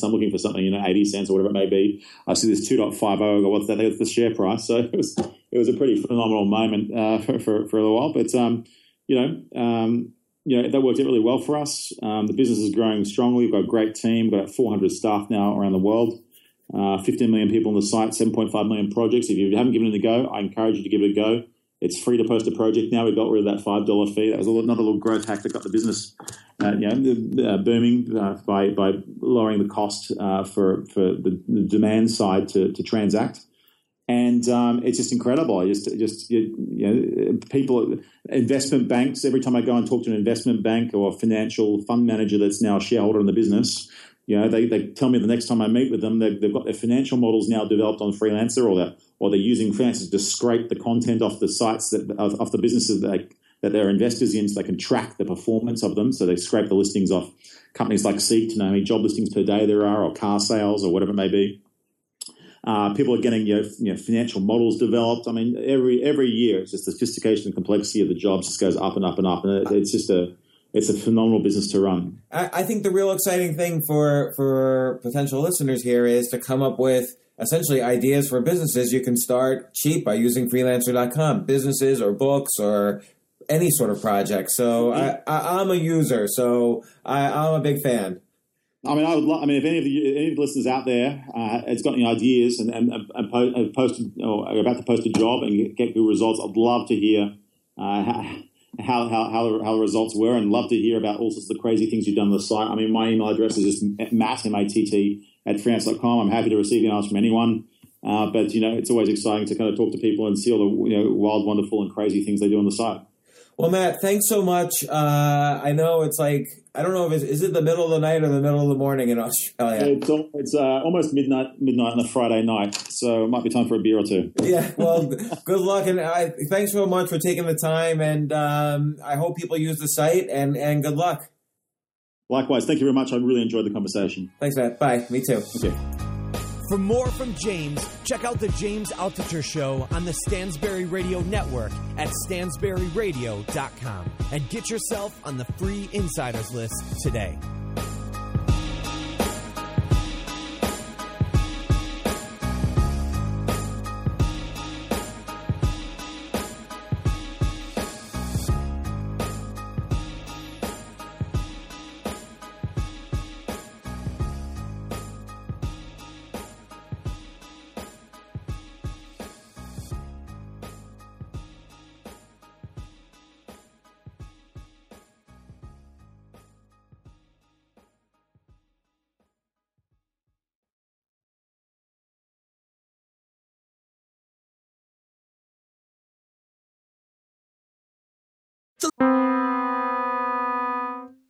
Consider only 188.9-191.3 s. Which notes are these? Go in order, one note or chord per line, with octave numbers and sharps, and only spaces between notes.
B3 C4